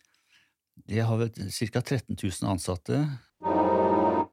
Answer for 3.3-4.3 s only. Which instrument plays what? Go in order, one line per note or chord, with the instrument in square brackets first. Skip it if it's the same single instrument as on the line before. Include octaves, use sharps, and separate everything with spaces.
[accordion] F#2 A2 F3 G3 D#4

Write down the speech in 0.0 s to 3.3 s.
de har ca. 13 000 ansatte.